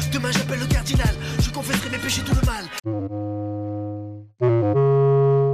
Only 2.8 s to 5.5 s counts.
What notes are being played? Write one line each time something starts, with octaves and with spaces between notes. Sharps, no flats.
A2
G#2
G2
G#2
B2
A#2
G#2
C#3